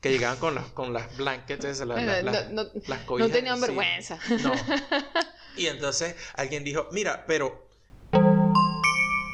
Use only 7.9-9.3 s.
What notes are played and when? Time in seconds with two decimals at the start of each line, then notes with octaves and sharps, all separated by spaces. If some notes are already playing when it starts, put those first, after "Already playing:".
8.13 E3 G3
8.55 C6
8.84 D6 C#7 D7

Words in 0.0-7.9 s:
Que llegaban con las, con las blankets, esas, las, No, las- no, las no cobijas tenían encima. vergüenza. No. Y entonces alguien dijo, mira, pero